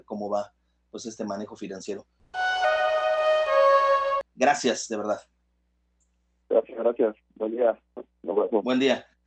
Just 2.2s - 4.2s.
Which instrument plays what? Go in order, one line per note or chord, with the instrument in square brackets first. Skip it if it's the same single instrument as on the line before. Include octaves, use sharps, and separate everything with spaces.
[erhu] F#5
D#5
D#5
C#5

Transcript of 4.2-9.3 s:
Gracias, de verdad. Gracias, gracias. Buen día. Buen día.